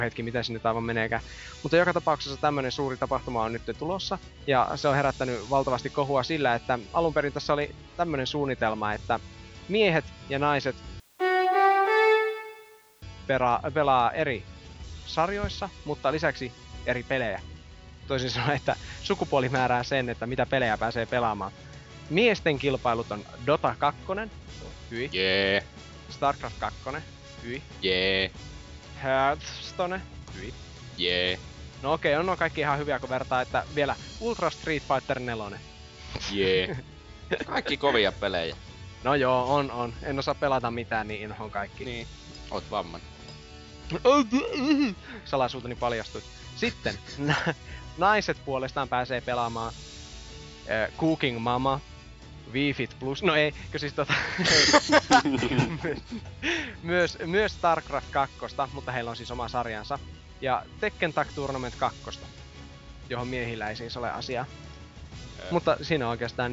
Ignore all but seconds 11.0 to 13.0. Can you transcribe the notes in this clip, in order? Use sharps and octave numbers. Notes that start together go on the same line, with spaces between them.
F#4
G4
A4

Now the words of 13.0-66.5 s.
pelaa, pelaa eri sarjoissa, mutta lisäksi eri pelejä. Toisin sanoen, että sukupuoli määrää sen, että mitä pelejä pääsee pelaamaan. Miesten kilpailut on Dota 2, hyi, Jee, Starcraft 2, hyi, jee, Hearthstone, hyi, jee, No okei, on nuo kaikki ihan hyviä, kun vertaa, että vielä Ultra Street Fighter 4. jee. Kaikki kovia pelejä. No joo, on, on. En osaa pelata mitään, niin inhoon kaikki. Niin. Oot vamman. Salaisuuteni paljastui. Sitten, na- naiset puolestaan pääsee pelaamaan äh, Cooking Mama, Wii Fit Plus, no ei, kun siis tota, myös, myös StarCraft 2, mutta heillä on siis oma sarjansa. Ja Tekken Tag Tournament 2, johon miehillä ei siis ole asiaa. Mutta siinä on oikeastaan